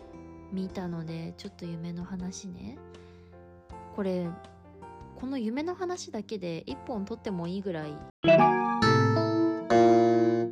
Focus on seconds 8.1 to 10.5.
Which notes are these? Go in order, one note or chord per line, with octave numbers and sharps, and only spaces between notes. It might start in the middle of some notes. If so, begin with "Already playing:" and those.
D#3 F#3 E4 E5
A#3 F#4 G#5 D6
A2 C3 A4
E4
A#2